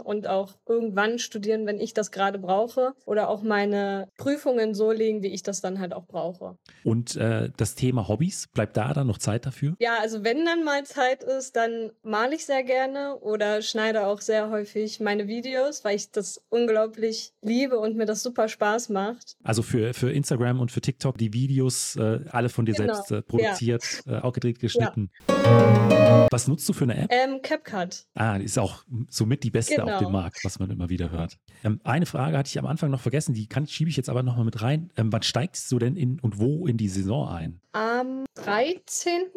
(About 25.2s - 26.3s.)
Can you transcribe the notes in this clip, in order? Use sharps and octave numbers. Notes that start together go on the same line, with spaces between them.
C#4 C#5
A#2
G#3
A#2
C#4 D#5
A#2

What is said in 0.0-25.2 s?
und auch irgendwann studieren, wenn ich das gerade brauche. Oder auch meine Prüfungen so legen, wie ich das dann halt auch brauche. Und äh, das Thema Hobbys, bleibt da dann noch Zeit dafür? Ja, also wenn dann mal Zeit ist, dann male ich sehr gerne oder schneide auch sehr häufig meine Videos, weil ich das unglaublich liebe und mir das super Spaß macht. Also für, für Instagram und für TikTok die Videos äh, alle von dir genau. selbst äh, produziert, ja. äh, auch gedreht, geschnitten. Ja.